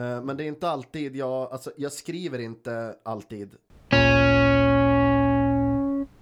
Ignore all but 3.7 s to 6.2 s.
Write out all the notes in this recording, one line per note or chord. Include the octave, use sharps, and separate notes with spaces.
A1 D2 A#2 C#4